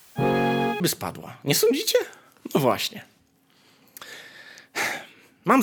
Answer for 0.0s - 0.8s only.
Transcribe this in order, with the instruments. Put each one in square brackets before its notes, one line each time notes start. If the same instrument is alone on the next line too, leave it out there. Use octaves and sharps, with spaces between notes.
[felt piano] C#3 F#3 C5 [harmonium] A#3 [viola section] G#4 G#5